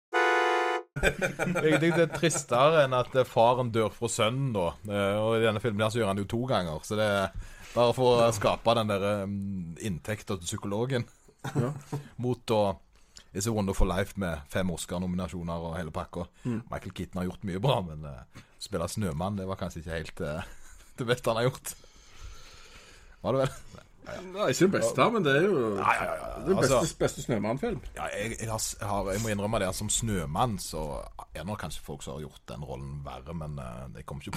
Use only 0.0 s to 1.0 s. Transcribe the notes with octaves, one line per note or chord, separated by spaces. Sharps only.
F4 F#4 G#4 A4 B4 F#5